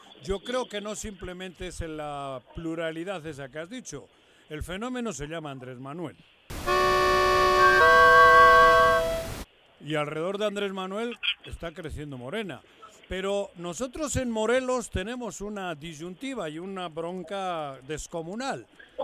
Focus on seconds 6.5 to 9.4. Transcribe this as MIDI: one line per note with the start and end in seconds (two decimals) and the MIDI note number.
6.68 7.79 66
6.68 7.79 74
7.59 8.96 85
7.59 8.96 91
7.81 9.25 71
7.81 9.25 76